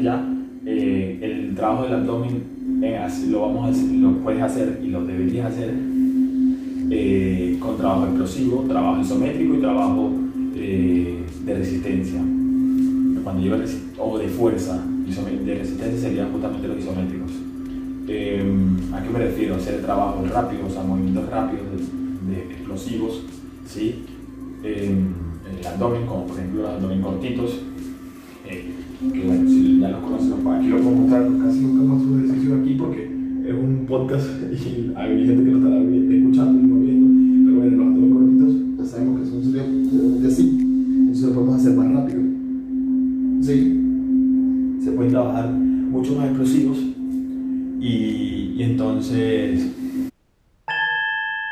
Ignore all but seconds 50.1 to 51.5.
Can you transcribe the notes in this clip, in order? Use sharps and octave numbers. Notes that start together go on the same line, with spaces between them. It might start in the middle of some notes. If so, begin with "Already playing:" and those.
A5 G#6 A6 E7 G7